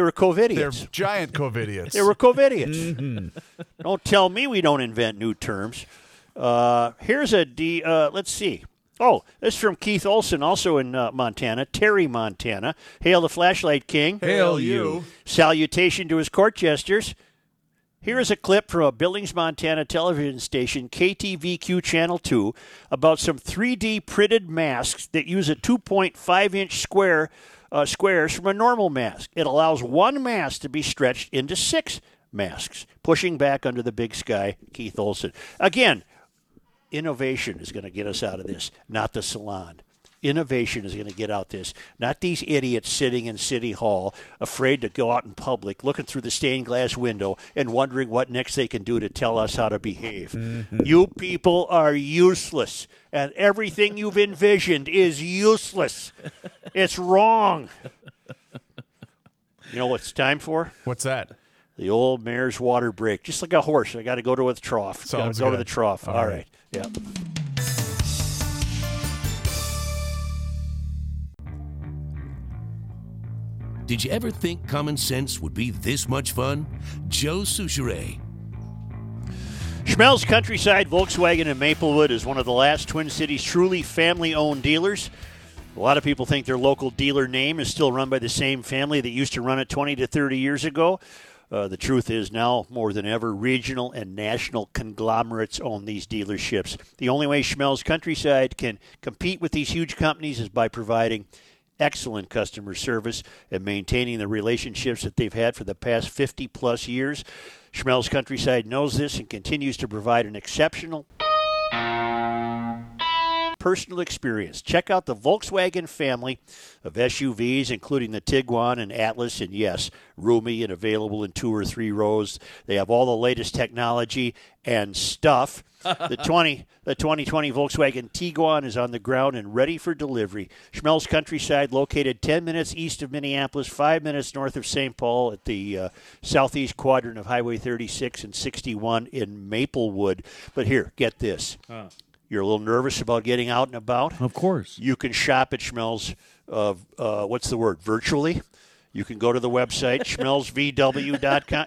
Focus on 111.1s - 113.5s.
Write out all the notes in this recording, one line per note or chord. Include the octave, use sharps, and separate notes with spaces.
D#5
A#2
E4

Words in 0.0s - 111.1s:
were covidiots. They're COVIDians. giant COVIDiots. They were COVIDians. Don't tell me we don't invent new terms. Uh, here's a D. Uh, let's see. Oh, this is from Keith Olson, also in uh, Montana, Terry, Montana. Hail the flashlight king. Hail you. Salutation to his court jesters. Here is a clip from a Billings, Montana television station, KTVQ Channel 2, about some 3D printed masks that use a 2.5 inch square uh, squares from a normal mask. It allows one mask to be stretched into six masks, pushing back under the big sky. Keith Olson. Again, innovation is going to get us out of this, not the salon. Innovation is going to get out this, not these idiots sitting in City Hall, afraid to go out in public, looking through the stained glass window and wondering what next they can do to tell us how to behave. Mm-hmm. You people are useless, and everything you've envisioned is useless. It's wrong. You know what it's time for? What's that? The old mare's water break. Just like a horse. I got to go to a trough. Got to go to the trough. All All right. right. Yeah. Did you ever think common sense would be this much fun? Joe Soucheray. Schmelz Countryside Volkswagen in Maplewood is one of the last Twin Cities truly family owned dealers. A lot of people think their local dealer name is still run by the same family that used to run it 20 to 30 years ago. Uh, the truth is now, more than ever, regional and national conglomerates own these dealerships. The only way Schmelz Countryside can compete with these huge companies is by providing excellent customer service and maintaining the relationships that they've had for the past 50 plus years. Schmelz Countryside knows this and continues to provide an exceptional